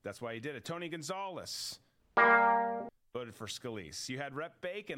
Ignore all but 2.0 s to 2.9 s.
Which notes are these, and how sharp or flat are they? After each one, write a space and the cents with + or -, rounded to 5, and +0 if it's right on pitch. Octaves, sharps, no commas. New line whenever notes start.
G3 +15 A#3 +0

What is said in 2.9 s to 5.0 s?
voted for Scalise. You had Rep Bacon.